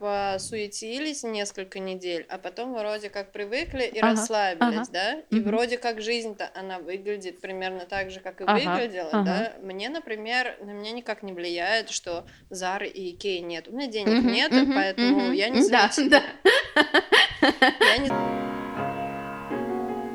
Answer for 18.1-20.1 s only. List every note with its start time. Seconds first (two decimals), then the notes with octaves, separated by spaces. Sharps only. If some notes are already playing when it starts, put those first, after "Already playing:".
Already playing: C#2 B2 G#3 C#4 A#4
18.75 C#2 C#3 G#3
19.50 B2 A#3 C#4 G#4
19.70 F#4
19.88 G#4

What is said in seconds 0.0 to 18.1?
посуетились несколько недель, а потом вроде как привыкли и ага, расслабились, ага. да, и угу. вроде как жизнь-то она выглядит примерно так же, как и ага, выглядела, ага. да. Мне, например, на меня никак не влияет, что Зары и Икеи нет, у меня денег угу, нет, угу, поэтому угу. я не замечаю. Да, да. Я не